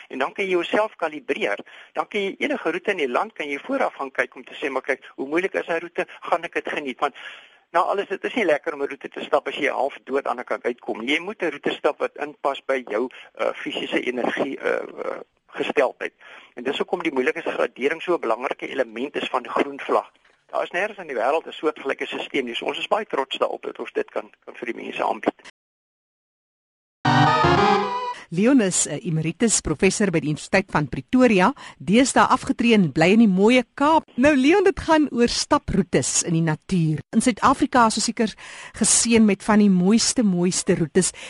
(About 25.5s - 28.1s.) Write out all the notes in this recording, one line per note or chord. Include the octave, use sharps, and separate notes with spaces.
B2 D3 F#5 G5 A#5
A#4 D#5 A5
E2 C#3 F3 F4 G#5
G3 G#3 G4 G#4
B4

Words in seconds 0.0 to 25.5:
En dan kan jy jouself kalibreer. Dan kan jy enige roete in die land kan jy vooraf gaan kyk om te sê maar kyk, hoe moeilik is hy roete? Gaan ek dit geniet? Want Nou alles dit is nie lekker om 'n roete te stap as jy half dood aan 'n kant uitkom. Jy moet 'n roete stap wat inpas by jou uh, fisiese energie uh, uh, gesteldheid. En dis hoekom die moeilikheidsgradering so 'n belangrike element is van die groen vlag. Daar is nêrens in die wêreld 'n soortgelyke stelsel nie. So ons is baie trots daarop dat ons dit kan kan vir die mense aanbied.